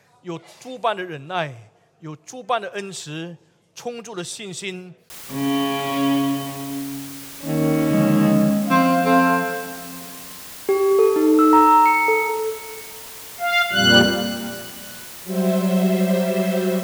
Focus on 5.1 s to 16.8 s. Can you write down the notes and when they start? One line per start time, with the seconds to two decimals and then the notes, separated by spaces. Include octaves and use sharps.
5.32 C#3 C#4
7.45 D#2 D#3 C#4
7.91 D3 F3 G#3
8.70 F3 C4 F5 C6
9.05 C4 A4
10.69 G4
10.99 A4
11.16 D#4
11.39 E6
11.53 A#5
11.86 C#7
12.08 A4
13.40 F5
13.73 F2 A#2 G3 F#6
15.24 F#3 G3 C5 E5